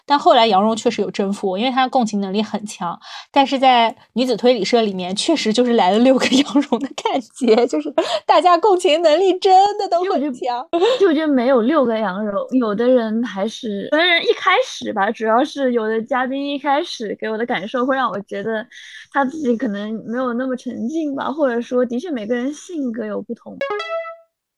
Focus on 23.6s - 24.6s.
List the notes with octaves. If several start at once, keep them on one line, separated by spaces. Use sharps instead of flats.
C#5
G#4
E5